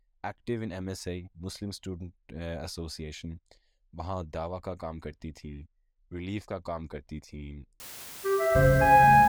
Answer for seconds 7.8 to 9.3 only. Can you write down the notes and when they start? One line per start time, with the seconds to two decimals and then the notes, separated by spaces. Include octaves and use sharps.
8.24 G4
8.39 E5
8.55 C#3 C5
8.81 G#5
9.02 A3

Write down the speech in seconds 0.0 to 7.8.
Active in M S I Muslim Student Association وہاں دعویٰ کا کام کرتی تھی ریلیف کا کام کرتی تھی۔